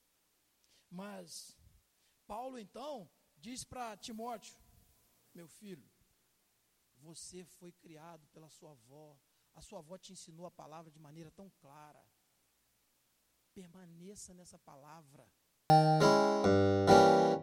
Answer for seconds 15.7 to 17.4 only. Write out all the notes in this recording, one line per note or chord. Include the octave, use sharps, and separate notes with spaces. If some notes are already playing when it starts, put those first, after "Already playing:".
Already playing: D#3 G5 A5
G#3 C#4 E4
G2
E3 G3 A#3 C#4